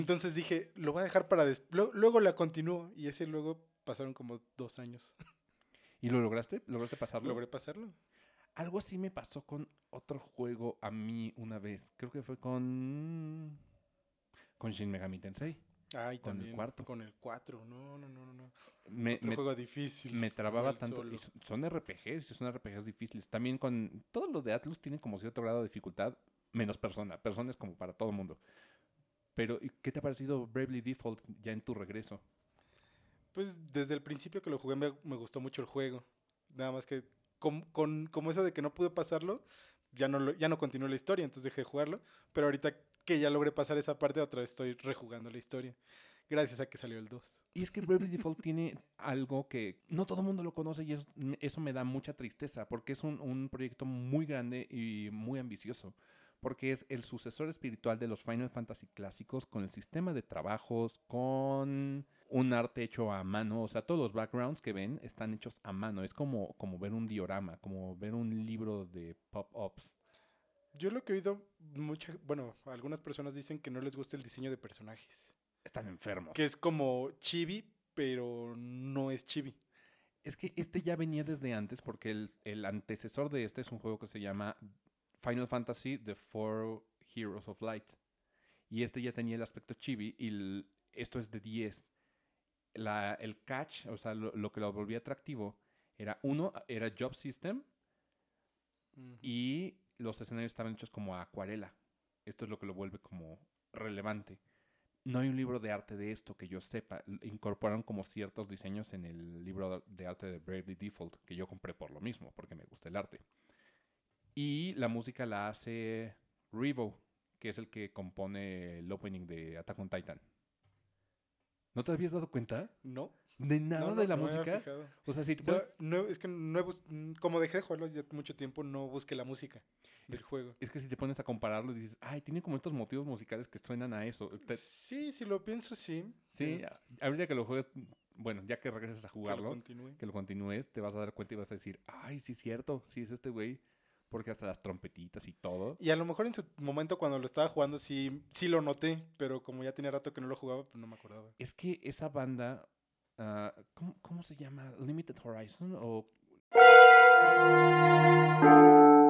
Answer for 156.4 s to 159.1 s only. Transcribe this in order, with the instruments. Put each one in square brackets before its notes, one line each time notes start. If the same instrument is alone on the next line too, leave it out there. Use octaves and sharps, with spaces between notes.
[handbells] A#4 F#5 F6 [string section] B4 F5
[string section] D#3 F4
[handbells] D4 A4 F#5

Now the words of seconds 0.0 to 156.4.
Entonces dije, lo voy a dejar para después. Luego la continúo. Y ese luego pasaron como dos años. ¿Y lo lograste? ¿Lograste pasarlo? Logré pasarlo. Algo así me pasó con otro juego a mí una vez. Creo que fue con... Con Shin Megami Tensei. Ay, Con el cuarto. Con el 4. No, no, no, no. Me, Otro me- juego difícil. me trababa tanto. y son- RPGs, son RPGs difíciles. También con... Todo lo de Atlus tiene como cierto grado de dificultad, menos persona. Persona es como para todo el mundo. Pero, ¿y ¿qué te ha parecido Bravely Default ya en tu regreso? Pues desde el principio que lo jugué me, me gustó mucho el juego. Nada más que con, con- como eso de que no pude pasarlo, ya no, lo- ya no continuó la historia, entonces dejé de jugarlo. Pero ahorita que ya logré pasar esa parte, otra vez estoy rejugando la historia. Gracias a que salió el 2. Y es que Bravely Default tiene algo que no todo el mundo lo conoce y es- eso me da mucha tristeza porque es un, un proyecto muy grande y muy ambicioso. Porque es el sucesor espiritual de los Final Fantasy clásicos con el sistema de trabajos, con un arte hecho a mano. O sea, todos los backgrounds que ven están hechos a mano. Es como, como ver un diorama, como ver un libro de pop-ups. Yo lo que he oído, mucha, bueno, algunas personas dicen que no les gusta el diseño de personajes. Están enfermos. Que es como chibi, pero no es chibi. Es que este ya venía desde antes porque el, el antecesor de este es un juego que se llama Final Fantasy The Four Heroes of Light. Y este ya tenía el aspecto chibi y el- esto es de 10. La, el catch, o sea, lo, lo que lo volvía atractivo era uno, era Job System y los escenarios estaban hechos como a acuarela. Esto es lo que lo vuelve como relevante. No hay un libro de arte de esto que yo sepa. Incorporaron como ciertos diseños en el libro de arte de Bravely Default, que yo compré por lo mismo, porque me gusta el arte. Y la música la hace Revo, que es el que compone el opening de Attack on Titan. ¿No te habías dado cuenta? No. De nada no, no, de la no me música. fijado. O sea, si es que no he bus- como dejé de jugarlo ya mucho tiempo, no busqué la música del juego. es que si te pones a compararlo y dices, ay, tiene como estos motivos musicales que suenan a eso. Te- Sí, si lo pienso, sí. sí, ahorita que lo juegues, bueno, ya que regreses a que lo jugarlo, que lo continúes, te vas a dar cuenta y vas a decir, ay, sí es cierto, sí es este güey. Porque hasta las trompetitas y todo. Y a lo mejor en su momento cuando lo estaba jugando sí, sí lo noté, pero como ya tenía rato que no lo jugaba, pues no me acordaba. Es que esa banda, ah, ¿cómo, cómo se llama? Limited Horizon o